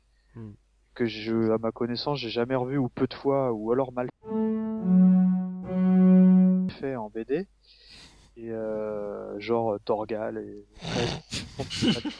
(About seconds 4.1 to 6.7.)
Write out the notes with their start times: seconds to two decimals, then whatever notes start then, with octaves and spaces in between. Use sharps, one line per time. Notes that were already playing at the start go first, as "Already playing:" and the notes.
4.26 A3
4.78 F#3
5.66 F#3